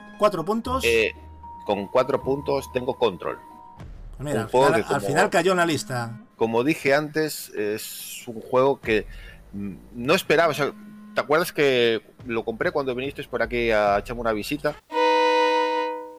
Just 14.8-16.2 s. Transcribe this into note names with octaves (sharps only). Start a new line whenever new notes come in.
D#4 B4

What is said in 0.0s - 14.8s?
cuatro puntos. Eh, con cuatro puntos tengo control. Pues mira, al final, que como- al final cayó en la lista. Como dije antes, es un juego que mm, no esperaba. O sea, ¿te acuerdas que lo compré cuando viniste por aquí a echarme una visita?